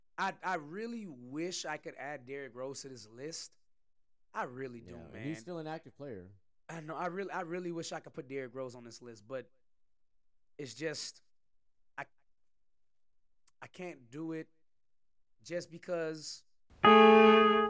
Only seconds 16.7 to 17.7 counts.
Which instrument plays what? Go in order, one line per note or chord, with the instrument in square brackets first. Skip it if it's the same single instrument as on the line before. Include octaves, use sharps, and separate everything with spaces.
[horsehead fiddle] A3 [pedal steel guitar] G#4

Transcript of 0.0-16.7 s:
I I really wish I could add Derrick Rose to this list. I really do, yeah, man. he's still an active player. I know. I really, I really wish I could put Derrick Rose on this list, but it's just, I, I can't do it, just because